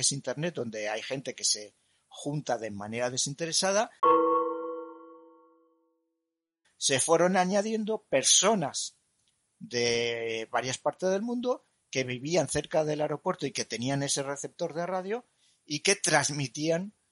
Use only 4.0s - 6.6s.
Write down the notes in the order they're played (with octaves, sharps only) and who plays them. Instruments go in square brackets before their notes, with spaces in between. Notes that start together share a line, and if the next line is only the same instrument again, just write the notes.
[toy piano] E4 A#4 B4 C6 C#6